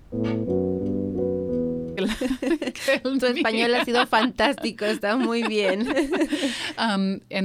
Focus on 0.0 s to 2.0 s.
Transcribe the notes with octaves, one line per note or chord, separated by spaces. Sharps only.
A2 B3
F#2 F#4 B4
G2 B3
F#2 F#4 B4
E2 B3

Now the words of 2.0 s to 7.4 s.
el, Su español ha sido fantástico, está muy bien. Um,